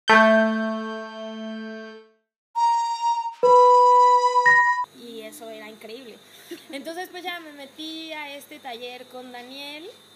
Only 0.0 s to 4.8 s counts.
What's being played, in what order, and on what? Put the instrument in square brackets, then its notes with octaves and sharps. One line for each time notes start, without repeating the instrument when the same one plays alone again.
[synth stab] A3 G6
[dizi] A#5
[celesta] B4 [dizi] B5
[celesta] A#6